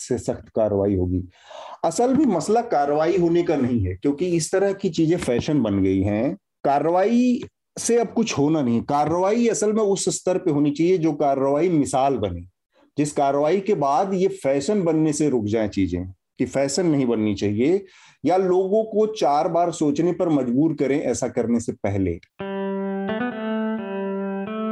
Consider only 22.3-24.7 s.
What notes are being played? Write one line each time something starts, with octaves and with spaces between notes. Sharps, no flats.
G3
A3
B3
A3
G3
A3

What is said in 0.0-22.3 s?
से सख्त कार्रवाई होगी। असल भी मसला कार्रवाई होने का नहीं है, क्योंकि इस तरह की चीज़ें फ़ैशन बन गई हैं। कार्रवाई से अब कुछ होना नहीं कार्रवाई असल में उस स्तर पे होनी चाहिए जो कार्रवाई मिसाल बने। जिस कार्रवाई के बाद ये फ़ैशन बनने से रुक जाए चीज़ें, कि फ़ैशन नहीं बननी चाहिए या लोगों को चार बार सोचने पर मजबूर करें ऐसा करने से पहले।